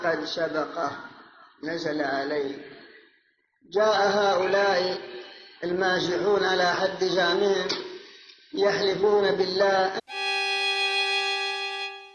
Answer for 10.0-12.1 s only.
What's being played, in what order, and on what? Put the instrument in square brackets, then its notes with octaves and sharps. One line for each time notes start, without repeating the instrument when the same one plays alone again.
[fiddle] G4 G#5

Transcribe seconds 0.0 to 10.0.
قد سبقه. نزل عليه. جاء هؤلاء المازحون على حد زعمهم يحلفون بالله